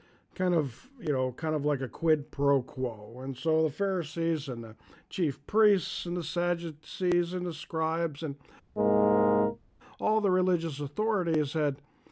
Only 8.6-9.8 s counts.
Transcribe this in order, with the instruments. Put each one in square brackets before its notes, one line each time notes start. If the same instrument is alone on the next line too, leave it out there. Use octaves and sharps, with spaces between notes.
[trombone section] C2 G#2 G#3 A#3 A#4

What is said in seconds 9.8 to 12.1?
all the religious authorities had